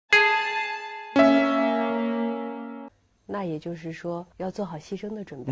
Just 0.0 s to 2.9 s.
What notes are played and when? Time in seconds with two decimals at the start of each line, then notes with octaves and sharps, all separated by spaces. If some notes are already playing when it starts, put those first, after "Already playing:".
0.13 G#4 A5
1.16 A#3 C#4 E5